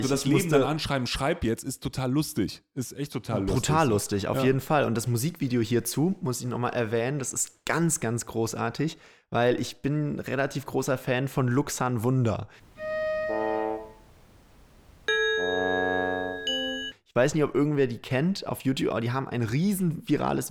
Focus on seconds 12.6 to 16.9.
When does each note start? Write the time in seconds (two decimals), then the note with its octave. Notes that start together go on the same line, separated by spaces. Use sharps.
12.79 D#5
13.29 A2
15.08 A4 G#6
15.40 F#2
16.47 C4 F#7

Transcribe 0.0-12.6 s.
So das Leben musste, dann anschreiben, schreib jetzt, ist total lustig. Ist echt total lustig. Brutal lustig, auf ja. jeden Fall. Und das Musikvideo hierzu, muss ich nochmal erwähnen, das ist ganz, ganz großartig, weil ich bin relativ großer Fan von Luxan Wunder.